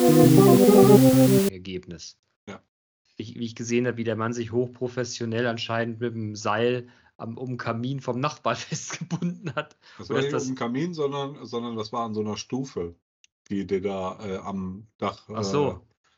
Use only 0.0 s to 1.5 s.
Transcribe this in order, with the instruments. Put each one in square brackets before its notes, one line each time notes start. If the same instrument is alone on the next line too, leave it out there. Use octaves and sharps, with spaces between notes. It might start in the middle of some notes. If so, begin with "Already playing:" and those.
Already playing: [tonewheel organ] B3 F4
D#3
C3
G3 G4
F4
B3
G3 G#3 G#4
G4
C3
G#3 G#4
C4
C3
G3